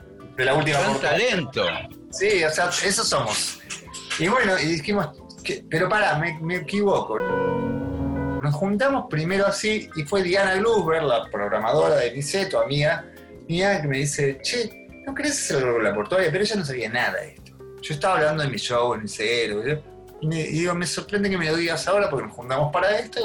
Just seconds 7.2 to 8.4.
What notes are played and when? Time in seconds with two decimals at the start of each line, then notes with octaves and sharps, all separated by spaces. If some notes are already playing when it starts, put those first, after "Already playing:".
Already playing: F#3 B4
7.29 C#3 A#4
7.46 F#1
7.64 F#2
7.82 D#2
7.99 C#3
8.16 B4